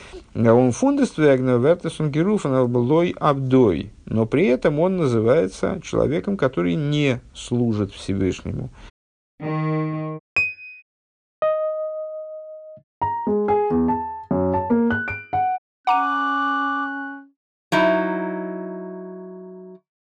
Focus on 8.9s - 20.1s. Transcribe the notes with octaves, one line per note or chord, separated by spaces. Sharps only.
D#3
D#7
D#5
A#5
G#3
G#4
E2
A5
F#2
A5
A#3
F#6
D7
F#5
C#4 F#5 A#5 D6 F#6 D#7
F#3 D#4 E4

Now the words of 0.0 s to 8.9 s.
Он фундествегна вертесон геруфан албалой абдой, но при этом он называется человеком, который не служит Всевышнему.